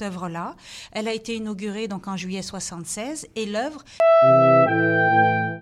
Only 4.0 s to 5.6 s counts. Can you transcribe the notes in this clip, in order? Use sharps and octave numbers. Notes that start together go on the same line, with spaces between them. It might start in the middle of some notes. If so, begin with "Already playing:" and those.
Already playing: E5
C3 E3
A2 E3 G5
A2 E3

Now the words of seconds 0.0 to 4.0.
œuvre-là. Elle a été inaugurée donc en juillet 76 et l'œuvre